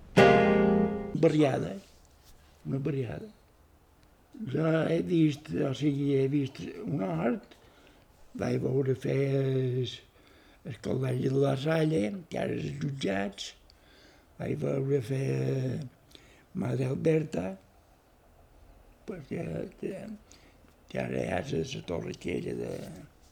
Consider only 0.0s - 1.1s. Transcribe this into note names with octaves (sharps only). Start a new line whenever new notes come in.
F2 G#3 A#3 G4 C5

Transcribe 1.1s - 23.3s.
barriada, una barriada. Jo he vist, o sigui, he vist un hort, vaig veure fer el, col·legi de la Salle, que ara és jutjats, vaig veure fer Madre Alberta, perquè que, que ara és la torre aquella de,